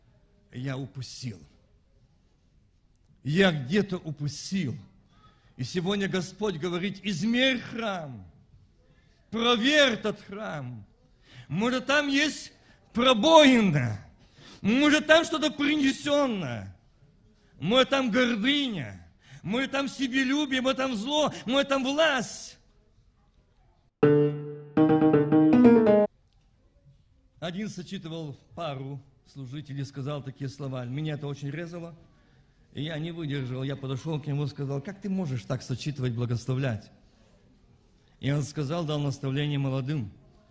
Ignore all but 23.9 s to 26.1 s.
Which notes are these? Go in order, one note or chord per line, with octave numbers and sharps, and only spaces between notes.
D3
D#3
D#3
D#3
D3
D#3
B3
A#3
A3
G#3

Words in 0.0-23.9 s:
я упустил. Я где-то упустил. И сегодня Господь говорит, измерь храм, проверь этот храм. Может, там есть пробоина, может, там что-то принесенное, может, там гордыня, мы там себелюбие, мы там зло, мы там власть.